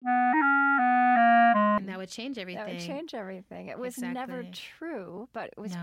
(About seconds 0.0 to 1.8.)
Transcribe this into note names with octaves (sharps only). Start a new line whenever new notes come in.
B3
D#4
C#4
B3
A#3
G#3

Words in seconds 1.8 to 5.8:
And that would change everything. That would change everything. It was exactly. never true, but it was no.